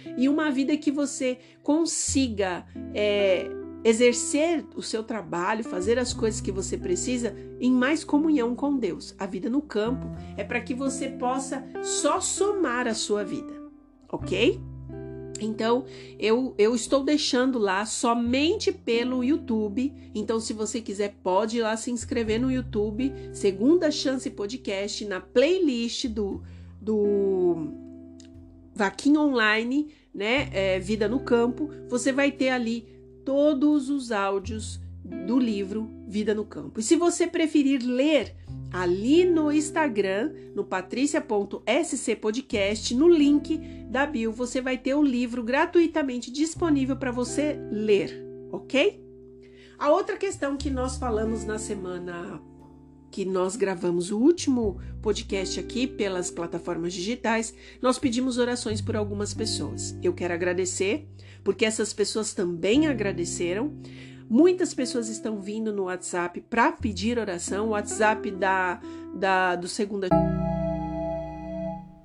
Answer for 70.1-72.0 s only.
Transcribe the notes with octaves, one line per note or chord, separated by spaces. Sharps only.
B1 D#3 F#3 D#4 E5 G#5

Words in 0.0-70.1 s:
e uma vida que você consiga. É, exercer o seu trabalho, fazer as coisas que você precisa em mais comunhão com Deus. A vida no campo é para que você possa só somar a sua vida, ok? Então, eu, eu estou deixando lá somente pelo YouTube. Então, se você quiser, pode ir lá se inscrever no YouTube, Segunda Chance Podcast, na playlist do, do Vaquinha Online, né? É, Vida no Campo. Você vai ter ali todos os áudios do livro Vida no Campo. E se você preferir ler ali no Instagram, no patricia.scpodcast, no link da bio, você vai ter o livro gratuitamente disponível para você ler, ok? A outra questão que nós falamos na semana que nós gravamos o último podcast aqui pelas plataformas digitais, nós pedimos orações por algumas pessoas. Eu quero agradecer, porque essas pessoas também agradeceram. Muitas pessoas estão vindo no WhatsApp para pedir oração. O WhatsApp da, da, do Segunda